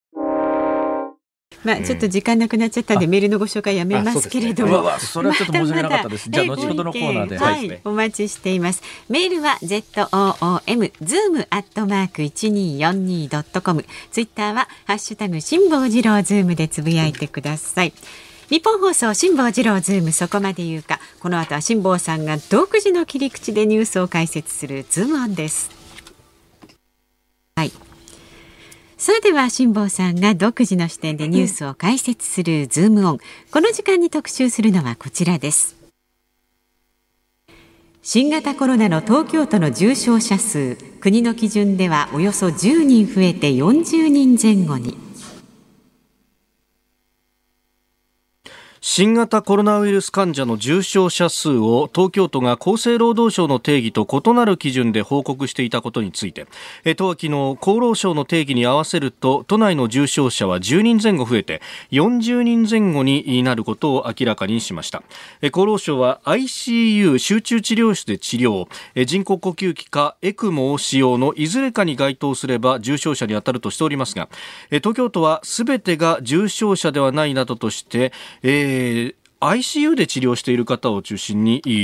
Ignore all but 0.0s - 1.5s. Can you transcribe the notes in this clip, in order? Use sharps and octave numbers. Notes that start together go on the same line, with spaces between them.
C#4 D#4 G4 A#4 C5